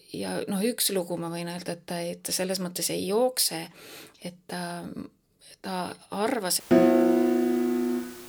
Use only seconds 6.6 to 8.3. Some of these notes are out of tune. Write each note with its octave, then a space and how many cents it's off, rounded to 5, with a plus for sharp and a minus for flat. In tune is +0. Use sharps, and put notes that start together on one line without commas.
F3 +40 B3 +0 E4 +0